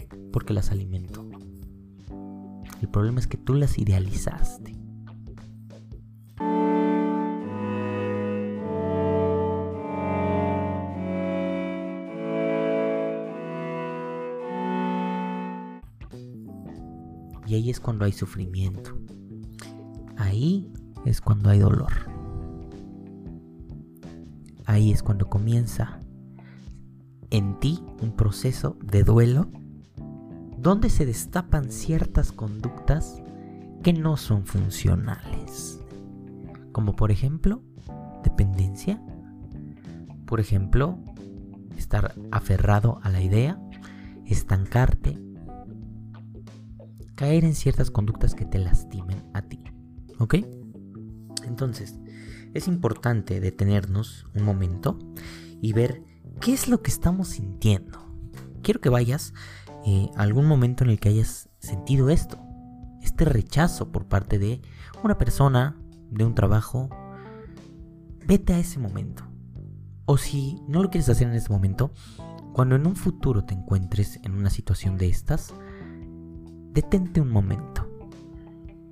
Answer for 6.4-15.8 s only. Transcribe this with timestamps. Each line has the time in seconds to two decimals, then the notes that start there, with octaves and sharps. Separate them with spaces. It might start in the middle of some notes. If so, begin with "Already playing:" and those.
Already playing: F#3 A3 D4 A4
7.43 G#2 G#3 B3 F#4
8.60 F#2 D3 A3
9.77 F#2 C#3 G#3 D4
10.94 F#3 C#4 E4
12.11 E3 A3 C#4 E4
13.28 E3 B3 F#4
14.46 F#3 B3 F#4 A4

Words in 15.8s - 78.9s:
Y ahí es cuando hay sufrimiento. Ahí es cuando hay dolor. Ahí es cuando comienza en ti un proceso de duelo donde se destapan ciertas conductas que no son funcionales. Como por ejemplo, dependencia. Por ejemplo, estar aferrado a la idea, estancarte, caer en ciertas conductas que te lastimen a ti. ¿Ok? Entonces, es importante detenernos un momento y ver qué es lo que estamos sintiendo. Quiero que vayas eh, a algún momento en el que hayas sentido esto, este rechazo por parte de una persona, de un trabajo. Vete a ese momento. O si no lo quieres hacer en ese momento, cuando en un futuro te encuentres en una situación de estas, detente un momento.